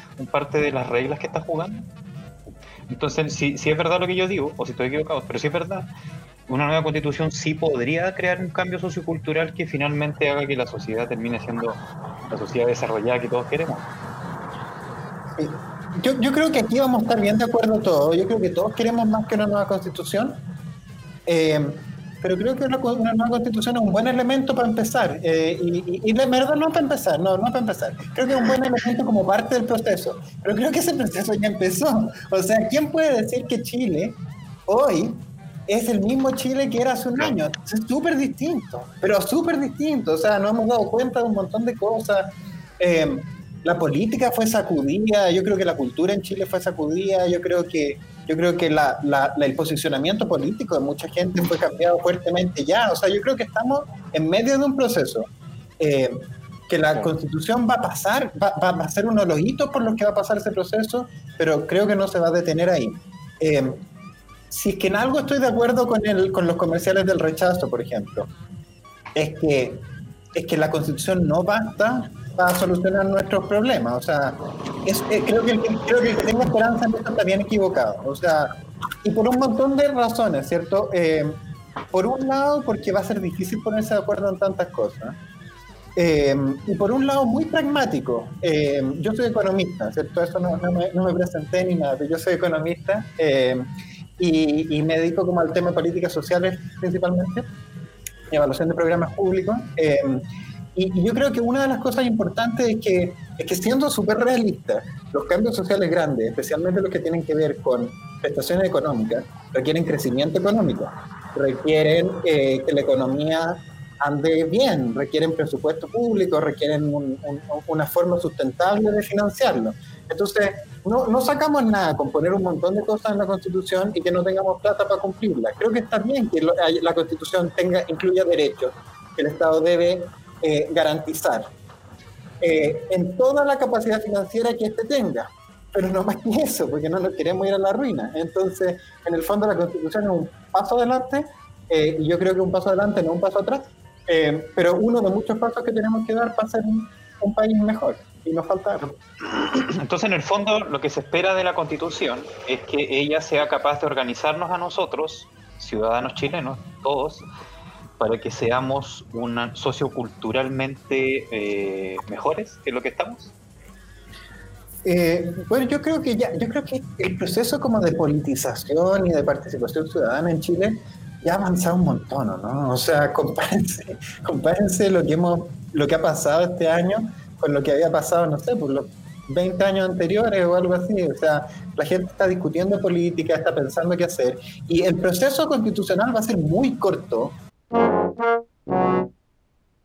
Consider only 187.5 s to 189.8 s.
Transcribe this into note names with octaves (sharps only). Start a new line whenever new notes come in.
F#2 F3 G#3 A#3
A#3
C#2 B2 F#3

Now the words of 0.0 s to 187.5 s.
en parte de las reglas que está jugando. Entonces, si, si es verdad lo que yo digo, o si estoy equivocado, pero si es verdad, una nueva constitución sí podría crear un cambio sociocultural que finalmente haga que la sociedad termine siendo la sociedad desarrollada que todos queremos. Yo, yo creo que aquí vamos a estar bien de acuerdo todos. Yo creo que todos queremos más que una nueva constitución. Eh, pero creo que una, una, nueva constitución es un buen elemento para empezar. Eh, y, y, de verdad no para empezar, no, no para empezar. Creo que es un buen elemento como parte del proceso. Pero creo que ese proceso ya empezó. O sea, ¿quién puede decir que Chile hoy es el mismo Chile que era hace un año? Es súper distinto, pero súper distinto. O sea, nos hemos dado cuenta de un montón de cosas. Eh, la política fue sacudida, yo creo que la cultura en Chile fue sacudida, yo creo que, yo creo que la, la, el posicionamiento político de mucha gente fue cambiado fuertemente ya, o sea, yo creo que estamos en medio de un proceso eh, que la constitución va a pasar, va, va, a ser uno de los hitos por los que va a pasar ese proceso, pero creo que no se va a detener ahí. Eh, si es que en algo estoy de acuerdo con, el, con los comerciales del rechazo, por ejemplo, es que, es que la constitución no basta para solucionar nuestros problemas. O sea, eh, creo, que el, creo que el que tenga esperanza en esto está bien equivocado. O sea, y por un montón de razones, ¿cierto? Eh, por un lado, porque va a ser difícil ponerse de acuerdo en tantas cosas. Eh, y por un lado, muy pragmático. Yo soy economista, ¿cierto? Eso no, no, me, no, presenté ni nada, pero yo soy economista y, y, me dedico como al tema de políticas sociales principalmente, evaluación de programas públicos. Y, y, yo creo que una de las cosas importantes es que, es que siendo súper realista, los cambios sociales grandes, especialmente los que tienen que ver con prestaciones económicas, requieren crecimiento económico. requieren eh, que la economía ande bien, requieren presupuesto público, requieren una forma sustentable de financiarlo. Entonces, no, no, sacamos nada con poner un montón de cosas en la Constitución y que no tengamos plata para cumplirla. Creo que está bien que la Constitución tenga, incluya derechos que el Estado debe eh, garantizar eh, en toda la capacidad financiera que éste tenga. Pero no más que eso, porque no nos queremos ir a la ruina. Entonces, en el fondo, la Constitución es un paso adelante, eh, y yo creo que un paso adelante, no un paso atrás, pero uno de muchos pasos que tenemos que dar para ser un, un país mejor y nos falta. Entonces, en el fondo, lo que se espera de la Constitución es que ella sea capaz de organizarnos a nosotros, ciudadanos chilenos, todos, para que seamos una socioculturalmente eh, mejores que lo que estamos. Eh, bueno, yo creo que ya, yo creo que el proceso como de politización y de participación ciudadana en Chile ya ha avanzado un montón, ¿no? O sea, compárense, compárense lo que hemos, lo que ha pasado este año con lo que había pasado, no sé, por los 20 años anteriores o algo así. O sea, la gente está discutiendo política, está pensando qué hacer. Y el proceso constitucional va a ser muy corto,